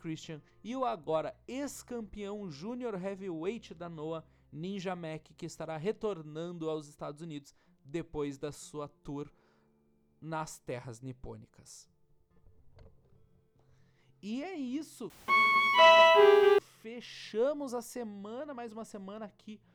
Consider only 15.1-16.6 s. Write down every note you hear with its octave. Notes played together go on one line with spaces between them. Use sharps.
C#6
E5 B5
G4 G#4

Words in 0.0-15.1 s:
Christian e o agora ex-campeão Junior Heavyweight da NOAH, Ninja Mac, que estará retornando aos Estados Unidos depois da sua tour nas terras nipônicas. E é isso,